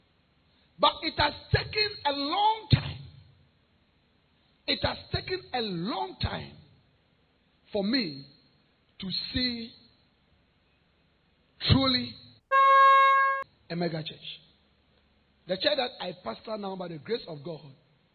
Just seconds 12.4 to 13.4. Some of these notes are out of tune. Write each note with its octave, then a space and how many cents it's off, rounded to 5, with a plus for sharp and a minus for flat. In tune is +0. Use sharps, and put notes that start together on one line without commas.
C#5 -35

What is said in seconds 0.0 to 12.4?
But it has taken a long time. It has taken a long time for me to see truly